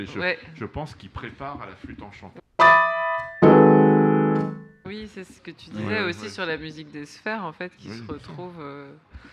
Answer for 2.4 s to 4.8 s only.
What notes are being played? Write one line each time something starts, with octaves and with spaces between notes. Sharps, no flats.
E5 B5 D6 D#6 A6
D#3 F#3 G#3 C4 A4 B4